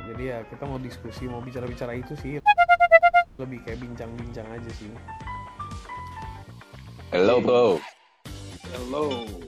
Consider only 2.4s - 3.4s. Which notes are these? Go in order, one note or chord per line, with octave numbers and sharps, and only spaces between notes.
G#5
F5
F5
F5
E5
F5
F5